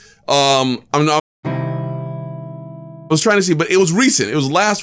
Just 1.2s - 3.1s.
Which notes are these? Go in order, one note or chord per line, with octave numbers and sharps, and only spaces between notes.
C3 D#3 G3 C4 D#4 E4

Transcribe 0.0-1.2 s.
um, I, I